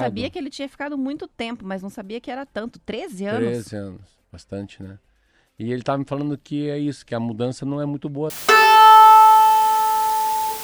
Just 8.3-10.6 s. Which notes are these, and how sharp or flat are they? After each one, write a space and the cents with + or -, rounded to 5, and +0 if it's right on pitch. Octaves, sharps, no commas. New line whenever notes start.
A4 -10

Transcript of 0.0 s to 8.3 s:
Eu sabia que ele tinha ficado muito tempo, mas não sabia que era tanto. 13 anos? 13 anos, bastante, né? E ele estava me falando que é isso, que a mudança não é muito boa